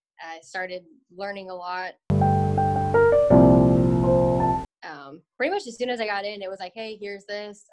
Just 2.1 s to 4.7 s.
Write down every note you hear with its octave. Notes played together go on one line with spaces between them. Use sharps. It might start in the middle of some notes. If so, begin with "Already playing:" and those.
Already playing: G2 D3 A3
G5
G5
G5
A#4
D5
C2 A#2 F3 C4 D5
C5
A5